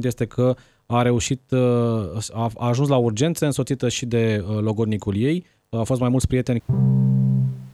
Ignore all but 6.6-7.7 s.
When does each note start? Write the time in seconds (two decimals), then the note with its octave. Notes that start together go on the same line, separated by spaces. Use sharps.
6.69 C3 G3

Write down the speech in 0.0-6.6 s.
este că a reușit, uh, a ajuns la urgențe, însoțită și de uh, logodnicul ei, au fost mai mulți prieteni